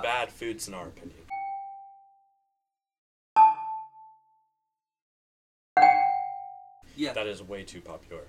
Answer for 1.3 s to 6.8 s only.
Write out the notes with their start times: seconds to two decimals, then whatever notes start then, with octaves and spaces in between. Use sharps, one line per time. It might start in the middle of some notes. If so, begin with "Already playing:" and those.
Already playing: G5
3.36 A5
5.77 F#5
5.82 G5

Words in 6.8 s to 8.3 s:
Yeah. That is way too popular.